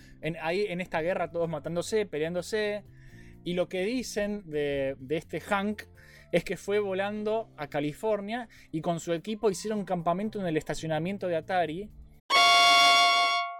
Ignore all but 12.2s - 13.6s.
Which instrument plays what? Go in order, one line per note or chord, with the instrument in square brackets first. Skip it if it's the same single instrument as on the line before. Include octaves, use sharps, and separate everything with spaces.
[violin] F5 C#6